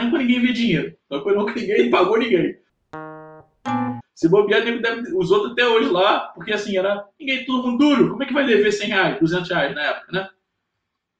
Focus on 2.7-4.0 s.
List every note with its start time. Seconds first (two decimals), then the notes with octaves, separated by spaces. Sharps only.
2.93 D#3
3.66 A#2 B3 C4 D4 D5 G#5 A5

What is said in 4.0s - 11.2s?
Se bobear, deve, os outros até hoje lá, porque assim, era ninguém, todo mundo duro. Como é que vai dever 100 reais, 200 reais na época, né?